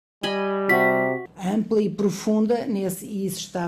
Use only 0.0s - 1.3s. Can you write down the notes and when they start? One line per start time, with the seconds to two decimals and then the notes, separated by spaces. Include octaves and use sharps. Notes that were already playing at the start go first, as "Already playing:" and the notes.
0.23 G3 D#5 G#5 B5
0.69 C3 F#4 B6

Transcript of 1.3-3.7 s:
ampla e profunda nesse, e isso está